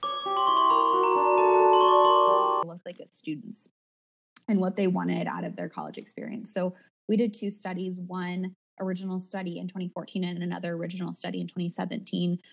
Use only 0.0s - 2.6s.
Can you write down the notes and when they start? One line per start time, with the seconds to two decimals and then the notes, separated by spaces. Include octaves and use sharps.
0.03 C#5 D6
0.26 G4
0.37 C6
0.47 E4 C#6
0.57 C6
0.70 A#4 B5
0.93 F#4
1.03 A#5
1.15 D4
1.38 A4 A5
1.54 A5
1.59 A4
1.73 C6
1.81 D5 C#6
1.88 D6
2.04 A#4 C6
2.27 G3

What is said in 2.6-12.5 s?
looked like as students and what they wanted out of their college experience. So we did two studies, one original study in 2014 and another original study in 2017.